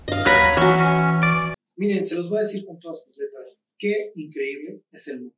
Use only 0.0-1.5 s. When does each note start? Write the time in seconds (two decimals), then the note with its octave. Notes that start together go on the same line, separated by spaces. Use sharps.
0.08 G2 D#5 F5
0.26 D#2 F#3 B4 C#5 A#5 B5
0.57 E3 F#3 C#4 F#4 E5
0.80 C#4
1.23 D5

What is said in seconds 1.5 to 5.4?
miren, se los voy a decir con todas sus letras, qué increíble es el mundo.